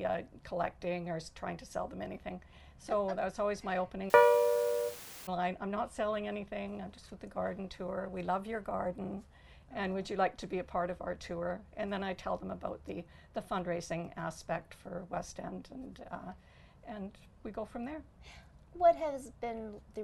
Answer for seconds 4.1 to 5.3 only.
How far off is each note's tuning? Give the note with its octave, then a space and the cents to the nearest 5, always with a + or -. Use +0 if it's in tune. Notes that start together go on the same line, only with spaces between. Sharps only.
B4 -45 D5 -5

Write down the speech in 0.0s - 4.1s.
uh, collecting or trying to sell them anything. So that's always my opening